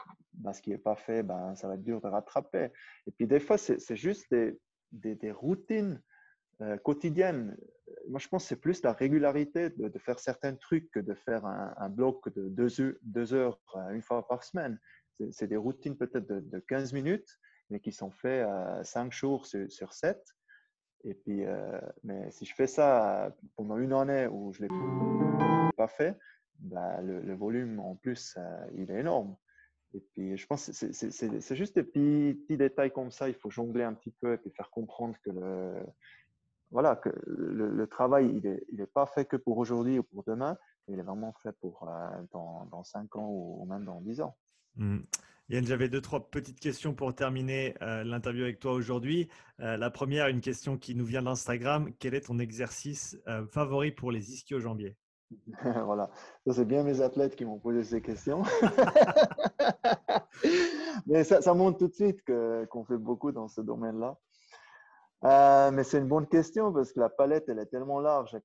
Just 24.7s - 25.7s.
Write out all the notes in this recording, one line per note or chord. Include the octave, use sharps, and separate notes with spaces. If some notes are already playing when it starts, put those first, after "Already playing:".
Already playing: F#3 A5 C6
C3
A3
D#3
E3 G5 B5